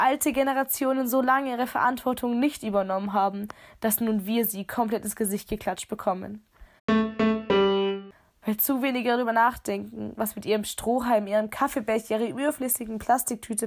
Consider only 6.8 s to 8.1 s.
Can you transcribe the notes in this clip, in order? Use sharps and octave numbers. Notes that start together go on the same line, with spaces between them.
A3
A3
G3